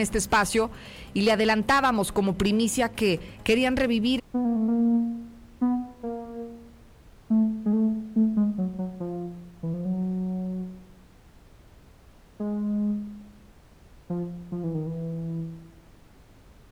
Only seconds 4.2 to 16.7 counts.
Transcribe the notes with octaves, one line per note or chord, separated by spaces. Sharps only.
B3
A#3
A3
A#3
B3
A#3
A3
G#3
A3
A3
G#3
F#3
F#3
F3
E3
F3
F#3
G#3
F3
F3
E3
D#3
E3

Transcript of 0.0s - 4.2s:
este espacio y le adelantábamos como primicia que querían revivir